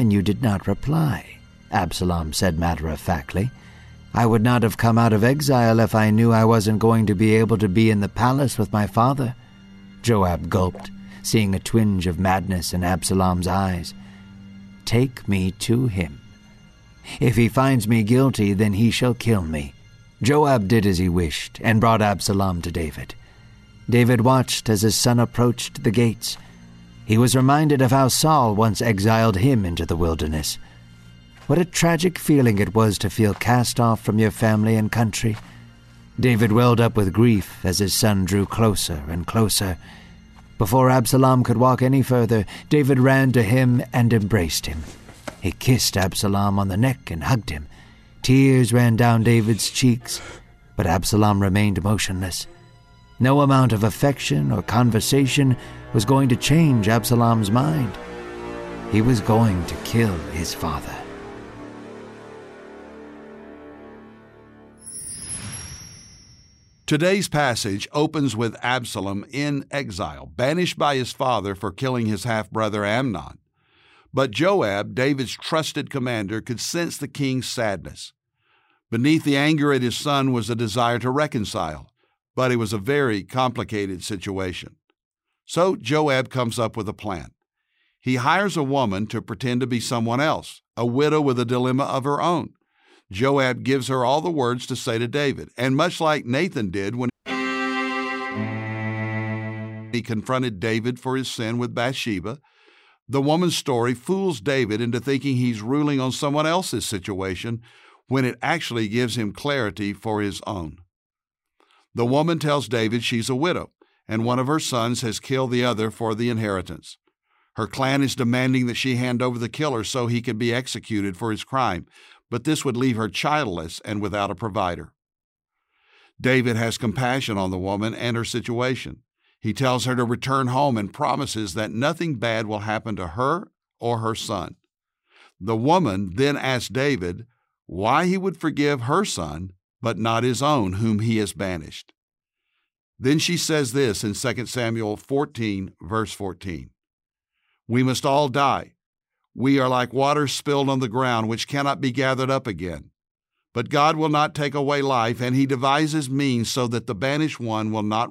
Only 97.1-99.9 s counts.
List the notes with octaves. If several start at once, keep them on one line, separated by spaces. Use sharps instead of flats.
C4 G4
A2